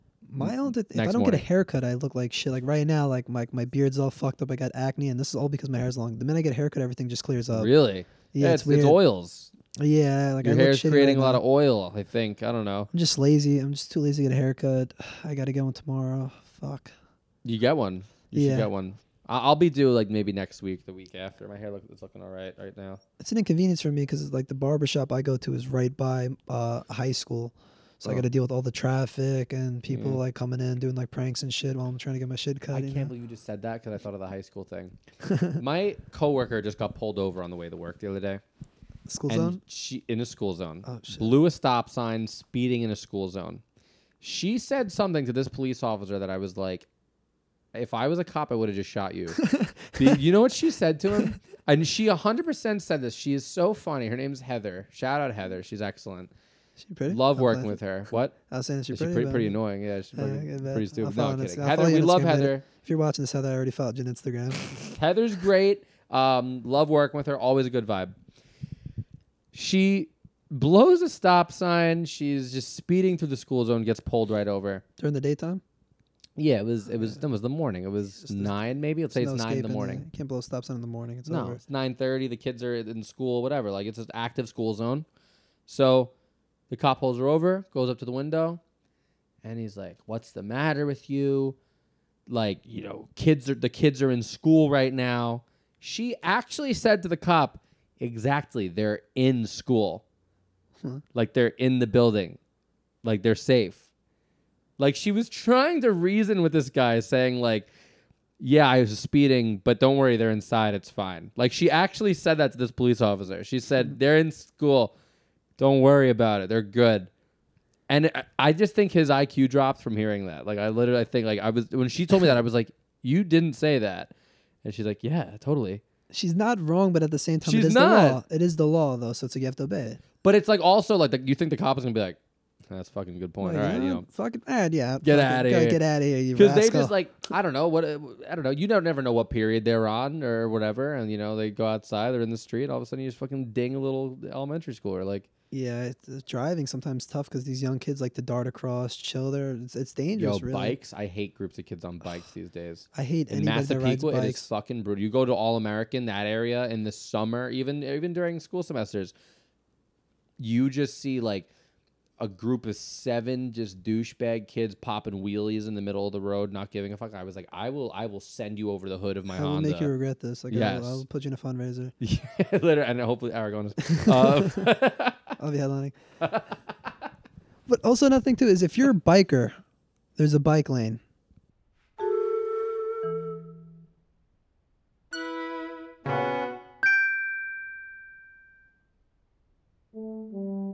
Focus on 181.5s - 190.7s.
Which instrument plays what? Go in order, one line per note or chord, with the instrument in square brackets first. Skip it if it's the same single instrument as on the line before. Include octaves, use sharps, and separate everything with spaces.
[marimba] F#4 G#4 A5 [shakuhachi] A4
[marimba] E3
[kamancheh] E4 B4 [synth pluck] F#6
[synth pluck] A#2 C#3 [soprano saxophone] B3 [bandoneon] C#4 [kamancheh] F#4
[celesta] G6 D7
[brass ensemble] A3
G3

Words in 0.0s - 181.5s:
My mm, own. If I don't get a haircut, I look like shit. Like right now, like my my beard's all fucked up. I got acne, and this is all because my hair's long. The minute I get a haircut, everything just clears up. really? Yeah, it's, it's weird. oils. Yeah, like Your I hair's creating right a lot now. of oil. I think. I don't know. I'm just lazy. I'm just too lazy to get a haircut. I gotta get one tomorrow. Fuck. You get one. You Yeah. should get one. I- I'll be due like maybe next week, the week after. My hair look, is looking all right right now. It's an inconvenience for me because like the barber shop I go to is right by uh, high school, so I Oh. got to deal with all the traffic and people Mm. like coming in doing like pranks and shit while I'm trying to get my shit cut. I can't know? believe you just said that because I thought of the high school thing. My coworker just got pulled over on the way to work the other day, School and zone. she in a school zone. Oh shit. blew a stop sign, speeding in a school zone. She said something to this police officer that I was like, if I was a cop, I would have just shot you. Do you know what she said to him? And she 100% said this. She is so funny. Her name's Heather. Shout out Heather. She's excellent. She pretty. Love I'll working with her. What? I was saying she's She's pretty. pretty, pretty annoying. Yeah, she's Yeah, fucking I bet. pretty stupid. No, I'm kidding. Heather, we love Instagram later. Heather. If you're watching this, Heather, I already followed you on Instagram. Heather's great. Um, love working with her. Always a good vibe. She blows a stop sign. She's just speeding through the school zone. Gets pulled right over. During the daytime. Yeah, it was. It was. That was the morning. It was Just nine, maybe. Let's say it's no nine in the morning. You can't blow a stop sign in the morning. It's no, over. it's nine thirty. The kids are in school, whatever. Like it's an active school zone. So, the cop pulls her over, goes up to the window, and he's like, "What's the matter with you? Like, you know, kids are the kids are in school right now." She actually said to the cop, "Exactly, they're in school. Huh. Like they're in the building, like they're safe." Like she was trying to reason with this guy, saying like, "Yeah, I was speeding, but don't worry, they're inside. It's fine." Like she actually said that to this police officer. She said, hmm. "They're in school. Don't worry about it. They're good." And I- I just think his IQ dropped from hearing that. Like I literally think like I was when she told me that I was like, "You didn't say that," and she's like, "Yeah, totally." She's not wrong, but at the same time, She's it is the law. It is the law, though, so it's like you have to obey it. But it's like also like the, you think the cop is gonna be like, "That's a fucking good point." All right, you know. fucking ad, yeah. Get fucking outta gotta here. Get out of here, you because they rascal. just like I don't know what uh, I don't know. You don't never know what period they're on or whatever, and you know they go outside, they're in the street, all of a sudden you just fucking ding a little elementary schooler. Like, yeah, it's, it's driving sometimes tough because these young kids like to dart across, chill there. It's, it's yo, dangerous, really. bikes. I hate groups of kids on bikes these days. I hate In anybody that rides Massapequa, it is fucking brutal. You go to All American that area in the summer, even even during school semesters, you just see like a group of seven just douchebag kids popping wheelies in the middle of the road, not giving a fuck. I was like, I will, I will send you over the hood of my I will Honda. make you regret this. Like, Yes. I'll, I'll put you in a fundraiser. Yeah, literally, and hopefully Aragon is. Uh, I'll be headlining. but also another thing too is if you're a biker, there's a bike lane.